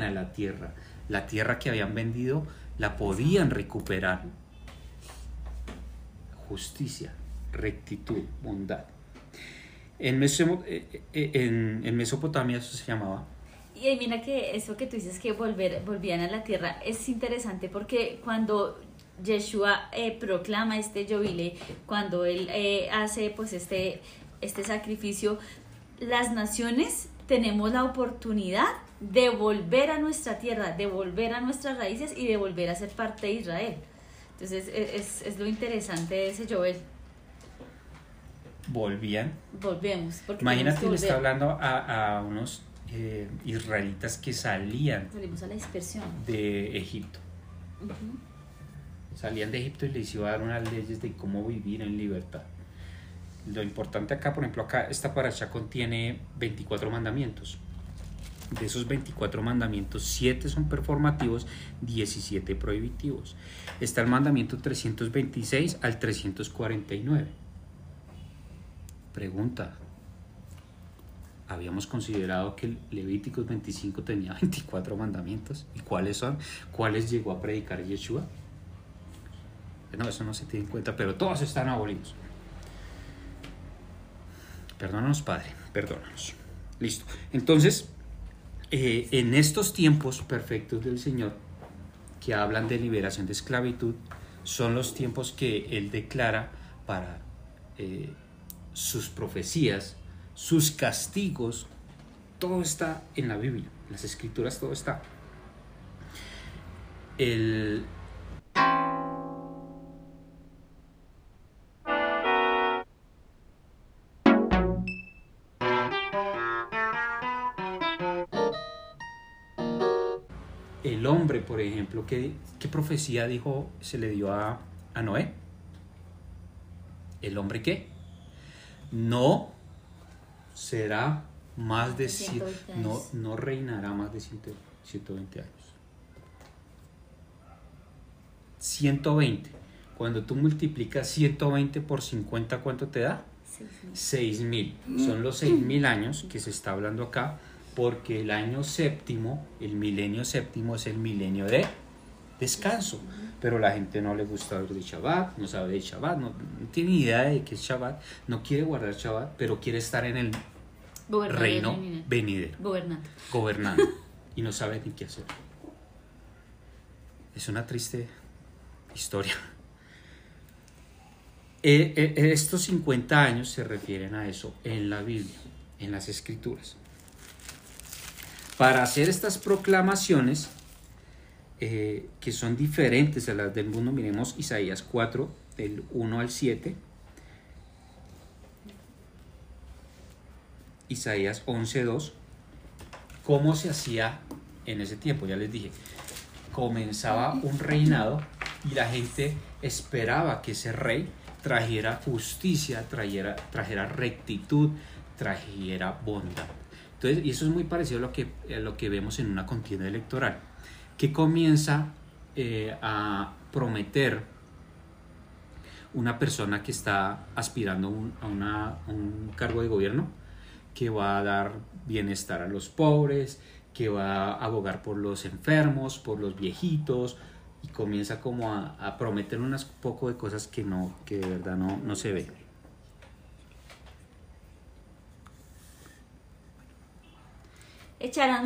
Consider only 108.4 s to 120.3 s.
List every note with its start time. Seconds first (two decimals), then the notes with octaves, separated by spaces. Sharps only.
108.55 E3 C4 C#4 F#4 B4 F#5
111.87 E3 A3 B3 D4
112.23 B3 C#4 F#4 A#4 E5 A#5
114.26 G#3 A#3 C#4 E4 F#4
114.51 A#1 F#3
114.88 E7
115.61 A#2
115.91 G4
116.12 G3
116.34 A#2
116.72 A3
116.93 A#3
117.22 B3
117.58 F#3
117.81 E4
117.99 F3
118.33 F3 G#3 C#4 D4 A4 A#4
118.52 D#5 E5
119.00 A#5
119.58 A#2 D#3 F3
119.80 D#4 F#4 G4 A#4 C#5